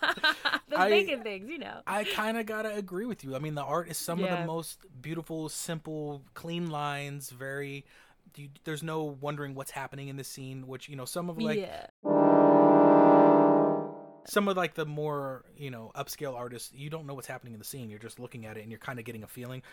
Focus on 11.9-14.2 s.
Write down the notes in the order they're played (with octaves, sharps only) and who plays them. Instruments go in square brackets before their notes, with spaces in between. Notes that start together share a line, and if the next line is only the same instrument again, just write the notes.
[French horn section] D#3 E3 G3 G#3 D4